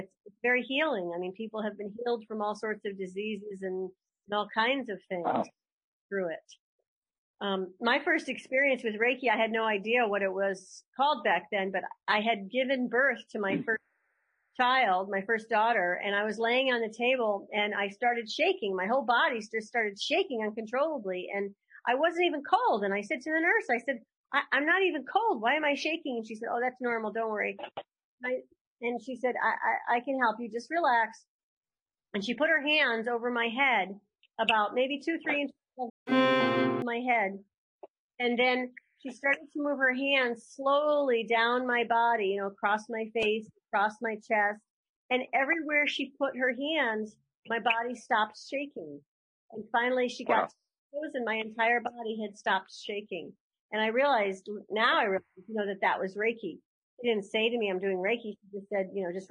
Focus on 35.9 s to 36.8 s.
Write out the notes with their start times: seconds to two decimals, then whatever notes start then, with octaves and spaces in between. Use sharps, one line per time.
36.09 C#3 C4
36.24 C3
36.40 A#2
36.55 C3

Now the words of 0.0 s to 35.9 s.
it's, it's very healing. I mean, people have been healed from all sorts of diseases and, and all kinds of things wow. through it. Um, my first experience with Reiki, I had no idea what it was called back then, but I had given birth to my first child, my first daughter, and I was laying on the table and I started shaking. My whole body just started shaking uncontrollably. And I wasn't even cold. And I said to the nurse, I said, I, am not even cold. Why am I shaking? And she said, Oh, that's normal. Don't worry. I, and she said, I, I, I can help you. Just relax. And she put her hands over my head, about maybe two, three inches of